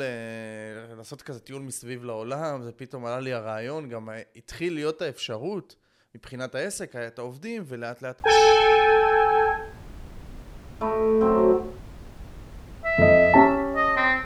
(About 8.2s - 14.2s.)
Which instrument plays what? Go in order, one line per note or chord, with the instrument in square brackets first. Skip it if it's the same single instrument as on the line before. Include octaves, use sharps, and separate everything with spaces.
[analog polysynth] A4 G5 G#5
[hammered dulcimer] A3 E4 D#5
F#2 F#3 C4
[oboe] E5
[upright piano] F2 D#5
C#4 G4 A5
[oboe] D#5
C4